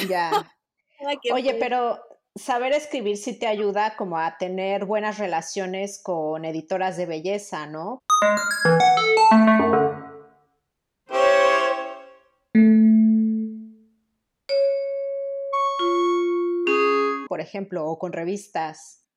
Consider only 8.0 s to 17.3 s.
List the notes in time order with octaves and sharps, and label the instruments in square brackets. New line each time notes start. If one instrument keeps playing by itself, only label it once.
[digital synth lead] D#6
G#3
F6
G#6
E3
F#5
A4
A5
A3
A3
F#2
D3
[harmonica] C#4 E4 G4 [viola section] C5 C#5
[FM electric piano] A3
[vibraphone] C#5
[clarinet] C#6
[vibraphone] F4
[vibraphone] C#4 [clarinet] G#4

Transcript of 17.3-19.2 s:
Por ejemplo, o con revistas.